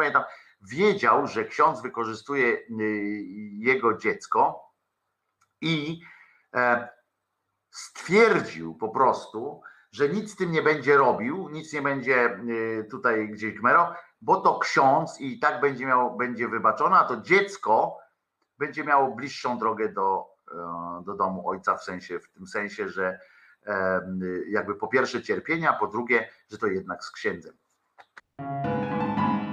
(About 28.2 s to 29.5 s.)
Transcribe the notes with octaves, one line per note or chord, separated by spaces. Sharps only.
C#3
G#2 B4
G#5
G#2
A5
G#2 B5